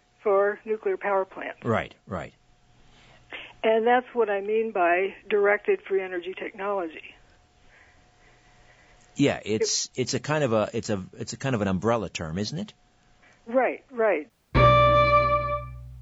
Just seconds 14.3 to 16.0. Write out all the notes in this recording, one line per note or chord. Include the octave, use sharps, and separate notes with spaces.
B1 D5